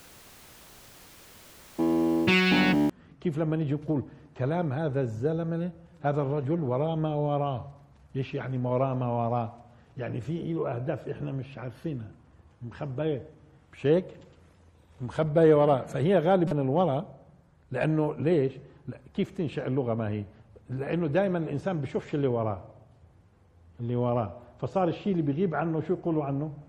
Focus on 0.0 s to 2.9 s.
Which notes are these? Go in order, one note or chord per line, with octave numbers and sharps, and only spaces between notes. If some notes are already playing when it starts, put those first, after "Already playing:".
E2
F#3
G1
D2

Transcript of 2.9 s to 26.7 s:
كيف لما نيجي نقول كلام هذا الزلمة هذا الرجل وراء ما وراه. إيش يعني ما وراء ما وراه؟ يعني في له أهداف إحنا مش عارفينها مخبية. مش هيك مخبية وراء فهي غالبا الوراء لأنه ليش؟ لا كيف تنشأ اللغة ما هي؟ لأنه دائما الإنسان بشوفش اللي وراه. اللي وراه. فصار الشيء اللي بيغيب عنه شو يقولوا عنه؟